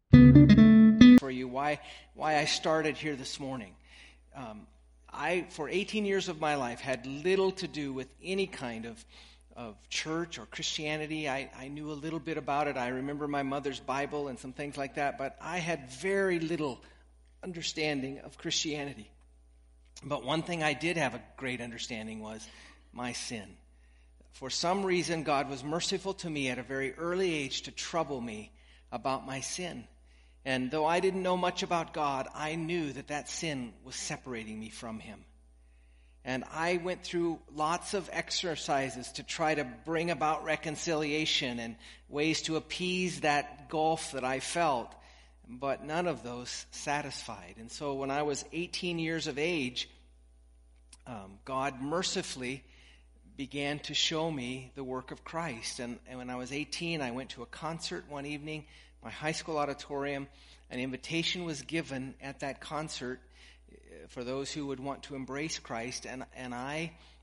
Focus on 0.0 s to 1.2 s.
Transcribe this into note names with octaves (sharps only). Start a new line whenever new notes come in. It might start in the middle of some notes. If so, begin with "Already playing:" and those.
D2 C#3 B3
D4
G#3
A3
B3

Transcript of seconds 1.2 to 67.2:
for you why, why I started here this morning. Um, I, for 18 years of my life, had little to do with any kind of of church or Christianity. I, I knew a little bit about it. I remember my mother's Bible and some things like that, but I had very little understanding of Christianity. But one thing I did have a great understanding was my sin. For some reason, God was merciful to me at a very early age to trouble me about my sin. And though I didn't know much about God, I knew that that sin was separating me from Him. And I went through lots of exercises to try to bring about reconciliation and ways to appease that gulf that I felt. But none of those satisfied. And so when I was 18 years of age, um, God mercifully began to show me the work of Christ. And, and when I was 18, I went to a concert one evening, my high school auditorium. An invitation was given at that concert for those who would want to embrace Christ, and, and I,